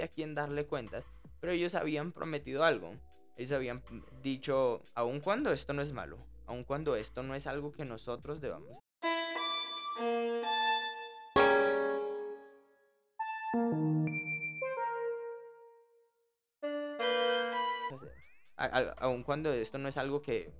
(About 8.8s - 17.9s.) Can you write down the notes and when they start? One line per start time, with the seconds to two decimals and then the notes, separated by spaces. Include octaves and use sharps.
9.03 E4
9.38 D6
9.96 A#3
10.44 A5
11.36 G3 A#3 C#4 G#4
13.19 A5
13.54 A#3
13.72 D#3
14.07 D7
14.62 C5
14.77 A#4
16.63 D4
16.99 A#3 B4 G6
17.53 B5